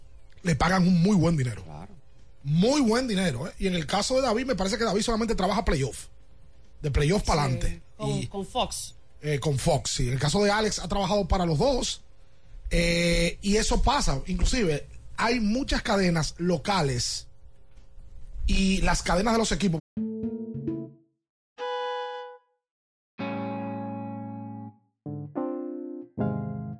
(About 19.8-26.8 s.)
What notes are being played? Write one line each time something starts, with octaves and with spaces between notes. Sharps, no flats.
A3
A#3
C#3
E4
B4 G#5
A2 G3 C#4
G#2 D3
C4 D4 F4
E2 G#2 C3 D#3 G#3 F5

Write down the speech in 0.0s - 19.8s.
le pagan un muy buen dinero. Muy buen dinero. ¿eh? Y en el caso de David, me parece que David solamente trabaja playoff. De playoff para adelante. Con, con Fox. Eh, con Fox. Sí. En el caso de Alex, ha trabajado para los dos. Eh, y eso pasa. Inclusive, hay muchas cadenas locales y las cadenas de los equipos.